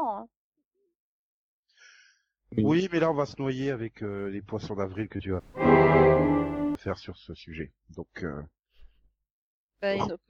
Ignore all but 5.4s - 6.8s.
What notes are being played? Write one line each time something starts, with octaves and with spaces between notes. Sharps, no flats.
E2 D#3 E4 G4 G#4 C5
D4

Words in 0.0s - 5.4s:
Hein. Oui. Oui, mais là on va se noyer avec euh, les poissons d'avril que tu vas